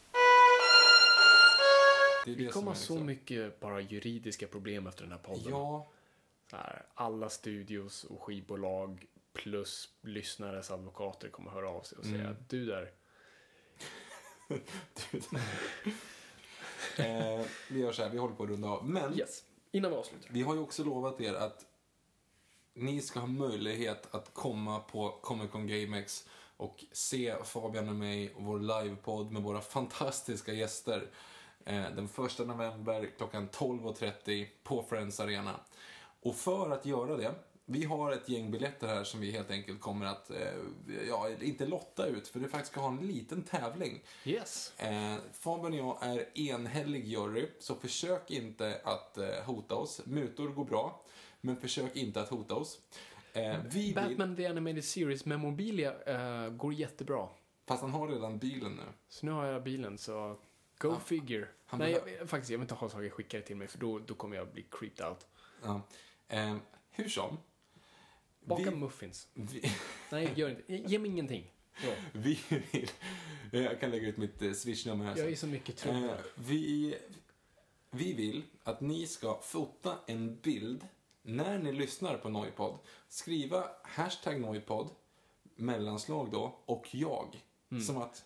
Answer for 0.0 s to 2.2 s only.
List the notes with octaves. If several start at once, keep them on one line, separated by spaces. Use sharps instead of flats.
B4
F6
F6
C#5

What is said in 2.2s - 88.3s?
Det är Vi det kommer ha så liksom- mycket bara juridiska problem efter den här podden. Ja, här, alla studios och skivbolag plus lyssnares advokater kommer höra av sig och säga du där, eh, vi gör så här. Vi håller på att runda av. Men yes. Innan vi avslutar. vi har ju också lovat er att ni ska ha möjlighet att komma på Comic Con GameX och se Fabian och mig och vår livepodd med våra fantastiska gäster eh, den 1 november klockan 12.30 på Friends Arena. Och för att göra det, vi har ett gäng biljetter här som vi helt enkelt kommer att, eh, ja, inte lotta ut, för det faktiskt ska ha en liten tävling. Yes. Eh, Fabian och jag är enhällig jury, så försök inte att hota oss. Mutor går bra, men försök inte att hota oss. Eh, vi Batman The Animated Series med Mobilia eh, går jättebra. fast han har redan bilen nu. Så nu har jag bilen, så go figure. han Nej, behö- jag, faktiskt, jag vill inte ha saker skickade till mig, för då, då kommer jag bli creeped out. Ja. Eh, hur som. Baka Vi- muffins. Vi, Nej, gör inte. Ge mig ingenting. Bra. vi vill... Jag kan lägga ut mitt eh, swishnummer här Jag är så mycket trubbel. Eh, vi, vi vill att ni ska fota en bild när ni lyssnar på Noipod. Skriva hashtag Noipod, mellanslag då, och jag. Som att...